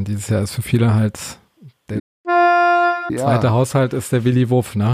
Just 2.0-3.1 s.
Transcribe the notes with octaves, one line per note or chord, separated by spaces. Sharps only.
F4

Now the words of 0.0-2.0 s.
dieses Jahr ist für viele halt der